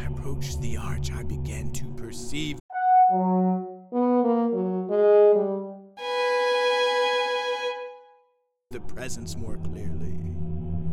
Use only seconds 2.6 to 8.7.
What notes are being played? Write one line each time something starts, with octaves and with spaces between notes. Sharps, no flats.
F#5
F#3
B3
A#3
F#3
G#3
G3
B4 G#5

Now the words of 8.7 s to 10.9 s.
the presence more clearly.